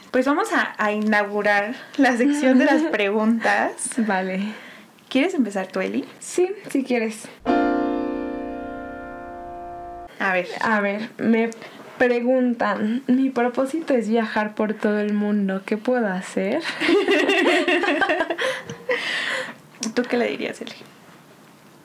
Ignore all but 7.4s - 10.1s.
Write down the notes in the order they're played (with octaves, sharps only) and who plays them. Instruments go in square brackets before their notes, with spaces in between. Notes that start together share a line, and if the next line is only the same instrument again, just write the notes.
[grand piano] A#3 C4 D4 F4